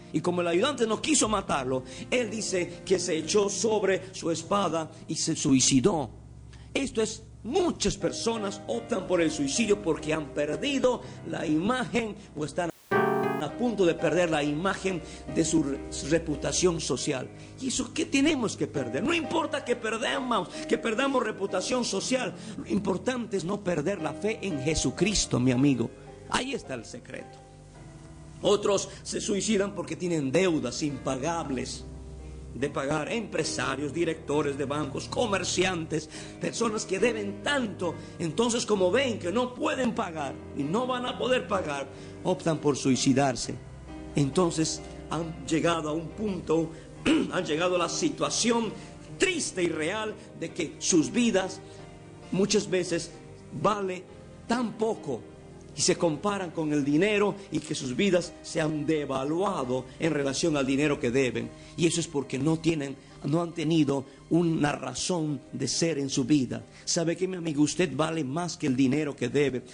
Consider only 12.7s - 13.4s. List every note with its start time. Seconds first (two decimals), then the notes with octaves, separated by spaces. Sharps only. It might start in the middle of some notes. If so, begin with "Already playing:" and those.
12.91 C#3 F#3 A3 G4
13.23 G#4